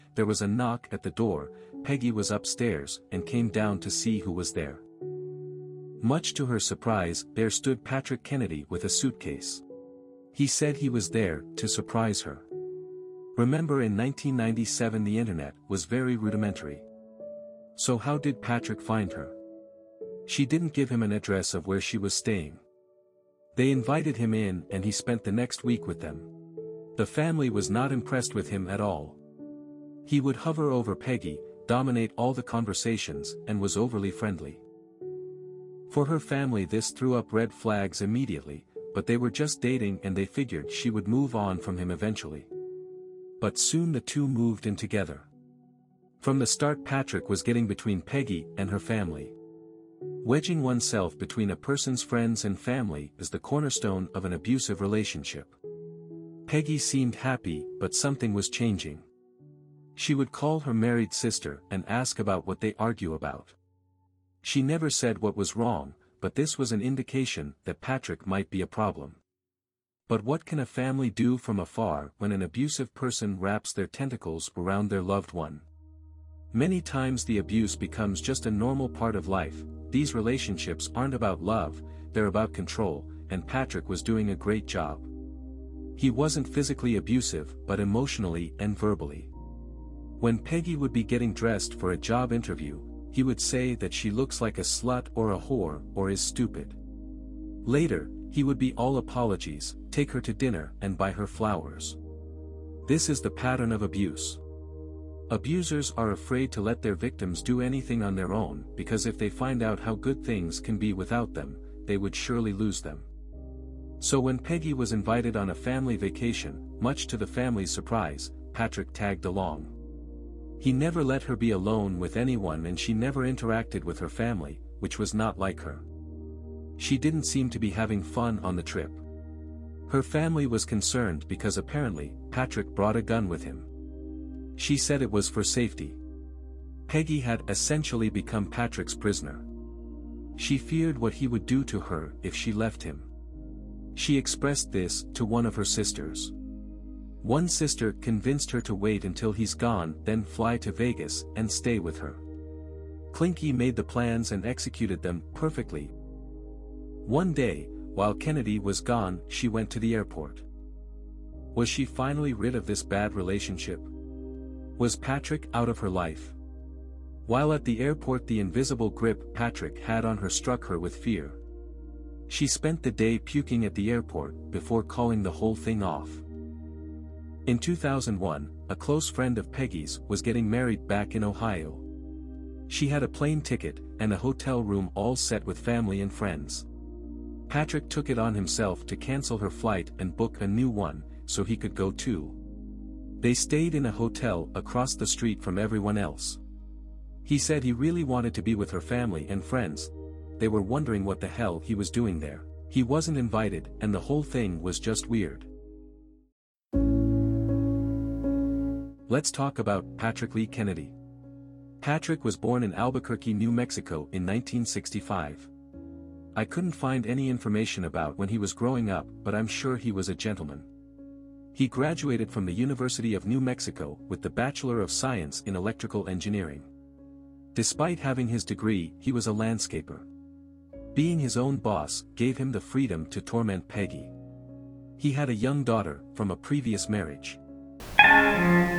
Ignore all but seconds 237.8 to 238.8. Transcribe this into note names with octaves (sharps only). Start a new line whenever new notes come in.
G#5
G#3 C#4 A5
F3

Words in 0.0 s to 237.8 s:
there was a knock at the door, Peggy was upstairs and came down to see who was there. Much to her surprise, there stood Patrick Kennedy with a suitcase. He said he was there to surprise her. Remember in 1997 the internet was very rudimentary. So how did Patrick find her? She didn't give him an address of where she was staying. They invited him in and he spent the next week with them. The family was not impressed with him at all. He would hover over Peggy, dominate all the conversations, and was overly friendly. For her family this threw up red flags immediately, but they were just dating and they figured she would move on from him eventually. But soon the two moved in together. From the start Patrick was getting between Peggy and her family. Wedging oneself between a person's friends and family is the cornerstone of an abusive relationship. Peggy seemed happy, but something was changing. She would call her married sister and ask about what they argue about. She never said what was wrong, but this was an indication that Patrick might be a problem. But what can a family do from afar when an abusive person wraps their tentacles around their loved one? Many times the abuse becomes just a normal part of life, these relationships aren't about love, they're about control, and Patrick was doing a great job. He wasn't physically abusive but emotionally and verbally. When Peggy would be getting dressed for a job interview, he would say that she looks like a slut or a whore or is stupid. Later, he would be all apologies, take her to dinner and buy her flowers. This is the pattern of abuse. Abusers are afraid to let their victims do anything on their own because if they find out how good things can be without them, they would surely lose them. So when Peggy was invited on a family vacation, much to the family's surprise, Patrick tagged along. He never let her be alone with anyone and she never interacted with her family, which was not like her. She didn't seem to be having fun on the trip. Her family was concerned because apparently, Patrick brought a gun with him. She said it was for safety. Peggy had essentially become Patrick's prisoner. She feared what he would do to her if she left him. She expressed this to one of her sisters. One sister convinced her to wait until he's gone then fly to Vegas and stay with her. Klinke made the plans and executed them perfectly. One day, while Kennedy was gone, she went to the airport. Was she finally rid of this bad relationship? Was Patrick out of her life? While at the airport the invisible grip Patrick had on her struck her with fear. She spent the day puking at the airport before calling the whole thing off. In 2001, a close friend of Peggy's was getting married back in Ohio. She had a plane ticket and a hotel room all set with family and friends. Patrick took it on himself to cancel her flight and book a new one, so he could go too. They stayed in a hotel across the street from everyone else. He said he really wanted to be with her family and friends. They were wondering what the hell he was doing there. He wasn't invited and the whole thing was just weird. Let's talk about Patrick Lee Kennedy. Patrick was born in Albuquerque, New Mexico in 1965. I couldn't find any information about when he was growing up but I'm sure he was a gentleman. He graduated from the University of New Mexico with the Bachelor of Science in Electrical Engineering. Despite having his degree, he was a landscaper. Being his own boss gave him the freedom to torment Peggy. He had a young daughter from a previous marriage.